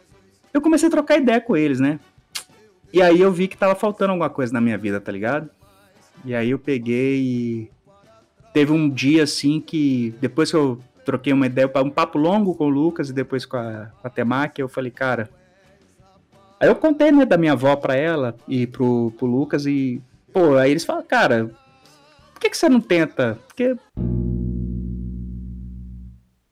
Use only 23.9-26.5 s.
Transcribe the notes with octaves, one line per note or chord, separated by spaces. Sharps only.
B1 A#2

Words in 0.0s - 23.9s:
Eu comecei a trocar ideia com eles, né? E aí eu vi que tava faltando alguma coisa na minha vida, tá ligado? E aí eu peguei e. Teve um dia assim que, depois que eu troquei uma ideia, um papo longo com o Lucas e depois com a, com a Temac, eu falei, cara. Aí eu contei, né, da minha avó pra ela e pro, pro Lucas e, pô, aí eles falam, cara, por que, que você não tenta? Porque,